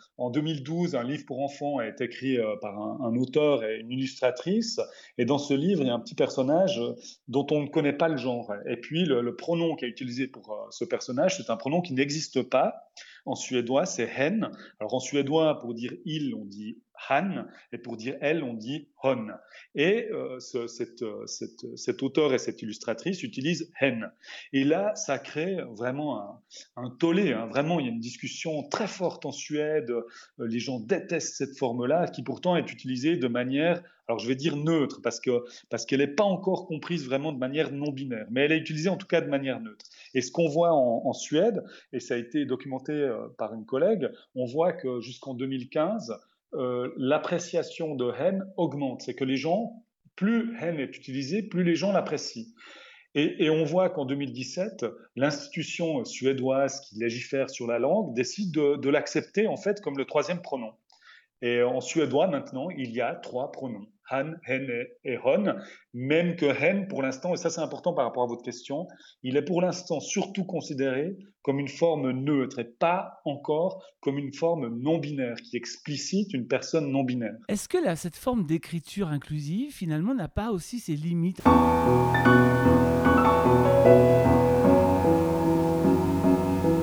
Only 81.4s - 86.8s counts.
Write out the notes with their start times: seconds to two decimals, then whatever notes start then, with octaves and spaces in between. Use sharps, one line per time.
81.46 E2 A5 C#6
81.86 B2
82.14 A6
82.25 B2 C#6 F#6
82.65 E2
83.05 E2 C#6 F#6
83.17 E6
83.24 A5 C#6
83.45 B2 B4
83.65 C#5
83.85 B2 B4 E5
84.25 E2
84.64 F#2 C#5
85.04 E3
85.44 E3
85.84 F#2
86.24 F#2
86.64 E3